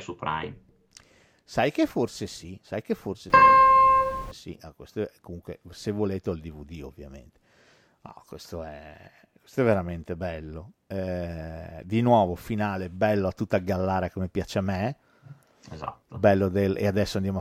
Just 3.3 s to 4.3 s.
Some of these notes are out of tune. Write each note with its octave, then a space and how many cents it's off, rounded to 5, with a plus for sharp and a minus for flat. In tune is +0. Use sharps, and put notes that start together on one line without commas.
C5 +20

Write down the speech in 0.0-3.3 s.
su Prime. Sai che forse sì, sai che forse